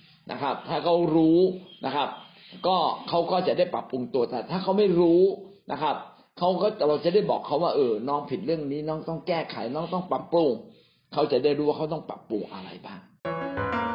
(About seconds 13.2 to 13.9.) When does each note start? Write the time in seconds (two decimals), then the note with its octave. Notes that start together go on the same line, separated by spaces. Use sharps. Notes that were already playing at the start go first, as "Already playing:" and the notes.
13.25 E3 C#5
13.41 C#4
13.57 G#2 B4
13.72 A#3